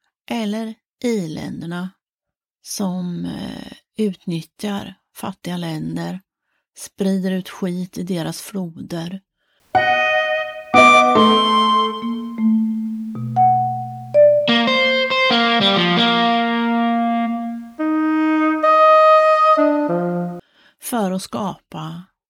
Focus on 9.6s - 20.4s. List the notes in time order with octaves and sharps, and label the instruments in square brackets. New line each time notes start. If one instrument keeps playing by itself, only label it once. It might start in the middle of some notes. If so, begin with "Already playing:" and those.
[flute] D#5 [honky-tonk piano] F#5
[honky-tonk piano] B3 D#5 [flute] D6
[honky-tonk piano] A3 [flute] C6
[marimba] A#3
A3
B2
F#5
D5
[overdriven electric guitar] A#3
C5
C5
A#3
G3
F3
A#3
[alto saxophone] D#4
D#5
D4
F3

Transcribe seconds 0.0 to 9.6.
eller i-länderna som eh, utnyttjar fattiga länder, sprider ut skit i deras floder